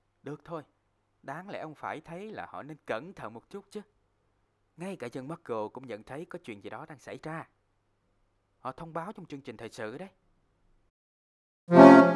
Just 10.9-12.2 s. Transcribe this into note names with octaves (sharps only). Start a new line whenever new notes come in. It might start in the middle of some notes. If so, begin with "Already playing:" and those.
C3 F3 A3 C#4